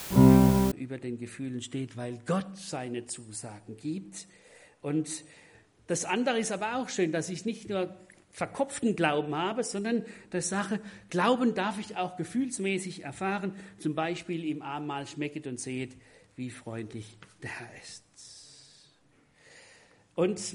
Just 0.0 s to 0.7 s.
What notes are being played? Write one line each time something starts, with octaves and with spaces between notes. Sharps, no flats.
C2 C3 G3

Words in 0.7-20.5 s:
über den Gefühlen steht, weil Gott seine Zusagen gibt. Und das andere ist aber auch schön, dass ich nicht nur verkopften Glauben habe, sondern der Sache, Glauben darf ich auch gefühlsmäßig erfahren, zum Beispiel im Abendmahl schmecket und seht, wie freundlich der Herr ist. Und